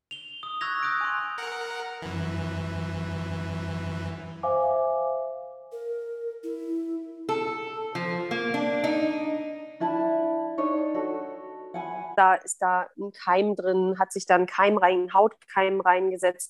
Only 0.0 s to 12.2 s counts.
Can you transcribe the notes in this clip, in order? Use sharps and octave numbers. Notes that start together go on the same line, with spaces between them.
F7 G7
D#6
C#6 E6 F#6 G#6 A#6 F7
D#6 F#6 G6 D7
G#5 C6
A#4 F#5
F#2 E3
C5 E5 F5 G#5 D6
A#4
E4
A4
F3
A#3
D4
D#4
D4 E4 A5 B5
D4 D#4 C#5 D5
F#4 A4
F#5 G#5 B5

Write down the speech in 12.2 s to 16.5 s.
da, ist da ein Keim drin, hat sich da ein Keim rein, ein Hautkeim reingesetzt,